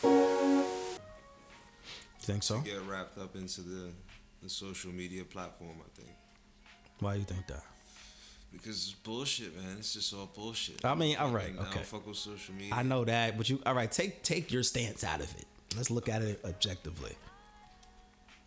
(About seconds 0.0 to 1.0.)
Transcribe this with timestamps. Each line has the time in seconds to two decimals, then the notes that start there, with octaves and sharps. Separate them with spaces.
0.03 C#4 F#4 A#4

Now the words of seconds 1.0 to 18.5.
You think so? Get wrapped up into the the social media platform. I think. Why do you think that because it's bullshit, man. It's just all bullshit. I mean, all right, I okay. don't fuck with social media. I know that but you all right take take your stance out of it let's look at it objectively